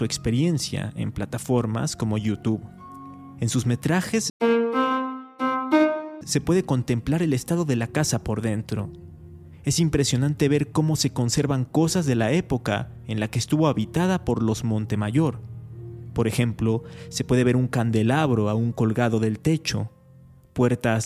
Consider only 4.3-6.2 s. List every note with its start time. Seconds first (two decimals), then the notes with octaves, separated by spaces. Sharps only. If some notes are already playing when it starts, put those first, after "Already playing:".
4.41 A#3
4.74 C4
5.40 C4
5.71 D#4